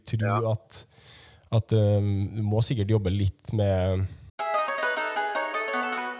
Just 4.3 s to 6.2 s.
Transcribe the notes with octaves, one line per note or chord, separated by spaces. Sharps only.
G#4 E5
D#4 D#5
C#5
D#4 B4
D#4 A4
G#4 B4
D#4 C#5
A4 D#5
C#5
B3
A4
F#4 B4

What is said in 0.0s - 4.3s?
tro ja. at, at um, du må sikkert jobbe litt med,